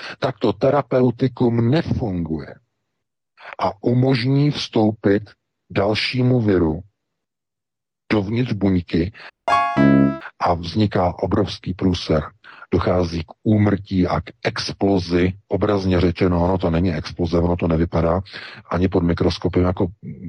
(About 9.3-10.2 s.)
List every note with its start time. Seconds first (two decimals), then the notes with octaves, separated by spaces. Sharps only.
9.48 F5 G#5 C#6
9.77 C#2 E4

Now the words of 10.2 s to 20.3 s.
a vzniká obrovský průser. Dochází k úmrtí a k explozi, obrazně řečeno, ono to není exploze, ono to nevypadá ani pod mikroskopem jako